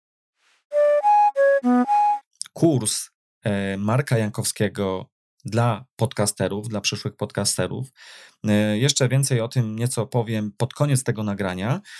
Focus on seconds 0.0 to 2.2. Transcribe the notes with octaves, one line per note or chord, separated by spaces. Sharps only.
D5
G#5
C#5
B3
G#5